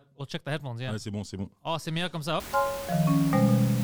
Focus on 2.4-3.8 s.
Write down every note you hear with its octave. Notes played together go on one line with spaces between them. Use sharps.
C#5 G#5 C6 F6
D#3 F3
C#4
B2 G3 G#3 C5
B2